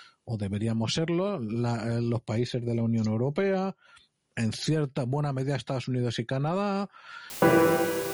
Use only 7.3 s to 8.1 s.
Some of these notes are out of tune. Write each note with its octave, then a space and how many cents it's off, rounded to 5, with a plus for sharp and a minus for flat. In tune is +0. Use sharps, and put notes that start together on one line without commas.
E3 +0 G4 +0 B4 +0